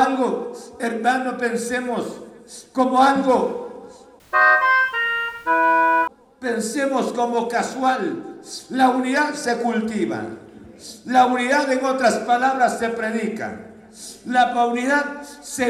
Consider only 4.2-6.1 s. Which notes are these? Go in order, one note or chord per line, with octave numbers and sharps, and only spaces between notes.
F#4 C5 D#5
C5 C6
A#4 A#5
E4 B4